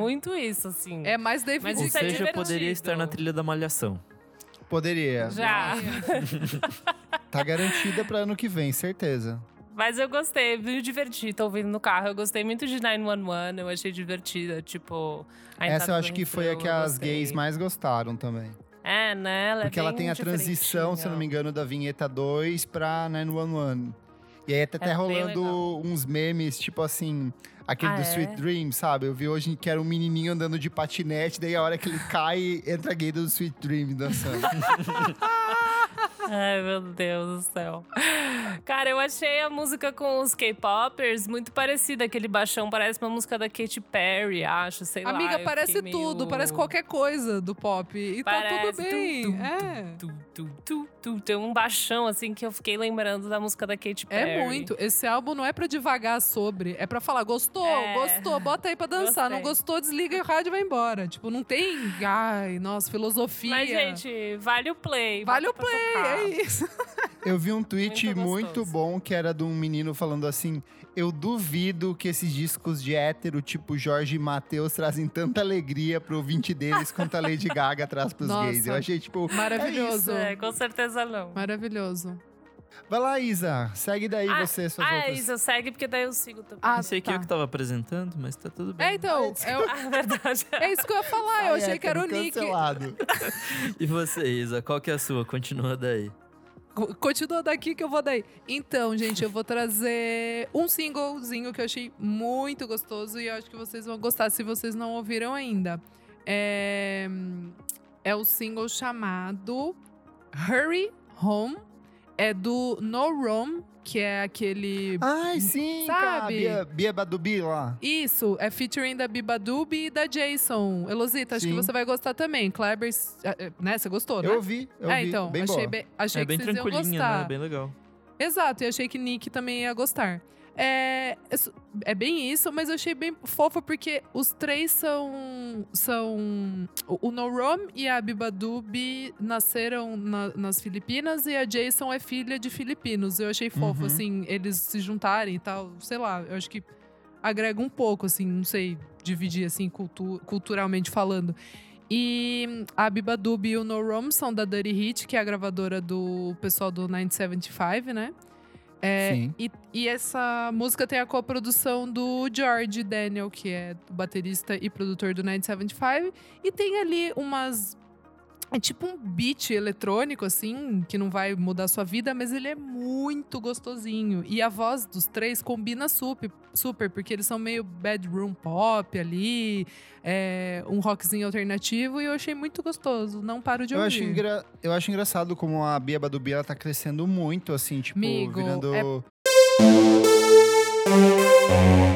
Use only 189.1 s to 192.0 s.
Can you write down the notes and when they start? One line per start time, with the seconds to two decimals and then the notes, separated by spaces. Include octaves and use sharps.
189.26 C5
189.59 A2
190.04 A4
190.86 G3
191.18 C5
191.49 F#2